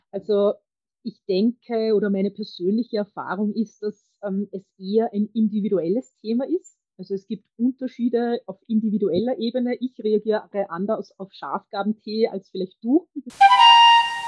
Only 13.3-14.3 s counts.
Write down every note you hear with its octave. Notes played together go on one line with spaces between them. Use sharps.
G5
B5
A#5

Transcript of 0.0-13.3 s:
Also ich denke oder meine persönliche Erfahrung ist, dass ähm, es eher ein individuelles Thema ist. Also es gibt Unterschiede auf individueller Ebene. Ich reagiere anders auf Schafgabentee als vielleicht du.